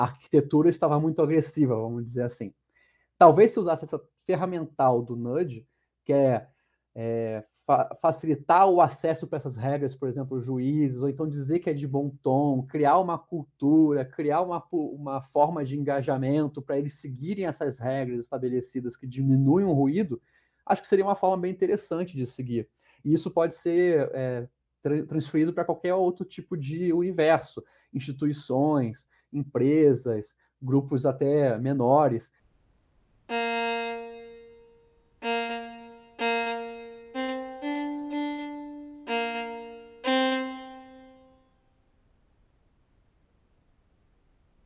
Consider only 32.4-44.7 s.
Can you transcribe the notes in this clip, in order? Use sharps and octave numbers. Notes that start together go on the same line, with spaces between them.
A#3
A#3
A#3
C4
D4
D4
A#3
C4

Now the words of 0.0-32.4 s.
arquitetura estava muito agressiva, vamos dizer assim. Talvez se usasse essa ferramental do nudge, que é, é fa facilitar o acesso para essas regras, por exemplo, juízes, ou então dizer que é de bom tom, criar uma cultura, criar uma, uma forma de engajamento para eles seguirem essas regras estabelecidas que diminuem o ruído, acho que seria uma forma bem interessante de seguir. E isso pode ser é, transferido para qualquer outro tipo de universo, instituições, empresas, grupos até menores.